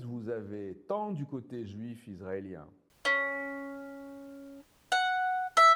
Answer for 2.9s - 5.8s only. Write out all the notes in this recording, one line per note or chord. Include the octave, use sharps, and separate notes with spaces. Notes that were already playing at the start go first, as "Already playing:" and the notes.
C#4
F#5
E5